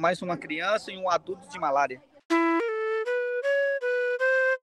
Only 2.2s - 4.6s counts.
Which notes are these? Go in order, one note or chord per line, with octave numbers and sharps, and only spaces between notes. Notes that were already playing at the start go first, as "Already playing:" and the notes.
E4
A#4
A4
B4
C#5
B4
C5